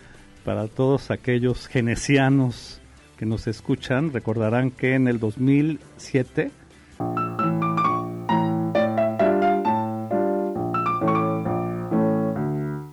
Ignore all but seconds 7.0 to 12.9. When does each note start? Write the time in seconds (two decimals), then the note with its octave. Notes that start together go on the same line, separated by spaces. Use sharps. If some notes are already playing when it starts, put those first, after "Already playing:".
Already playing: A#1
7.17 E6
7.38 A2 E6
7.43 E3
7.62 D6
7.77 D6
7.84 A#1 C#6
8.29 A2 E3 A#5
8.75 A2 D5
8.98 E5
9.19 G3 D4 F4 E5
9.42 F5
9.65 A2 A5
10.10 G3 D4 F4
10.55 A#1
10.74 E6
10.86 D6
11.01 A2 E3 A3 C#4
11.08 C#6
11.15 D6
11.45 A#1
11.91 A2 E3 A3 C#4
12.36 D2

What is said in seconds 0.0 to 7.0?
Para todos aquellos genesianos que nos escuchan recordarán que en el 2007